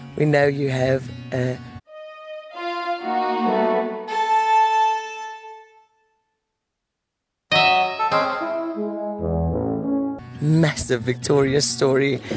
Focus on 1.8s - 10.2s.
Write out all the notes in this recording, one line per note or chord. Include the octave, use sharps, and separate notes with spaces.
D#5
F4 F5
A#3 D#4 F#4
G3 A3 B3
A4 A5
F#3 D#5 E5
A4
G#3 C4 C#4 G#4
E4
G#3
E2
A1
C#4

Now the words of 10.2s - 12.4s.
massive victorious story